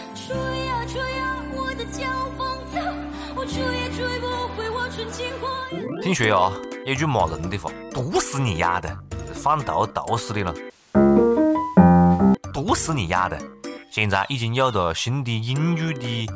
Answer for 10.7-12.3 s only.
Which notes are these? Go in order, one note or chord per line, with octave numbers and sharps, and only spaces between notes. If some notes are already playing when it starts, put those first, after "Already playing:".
C#2
A#3
D#4
B5
F2
C2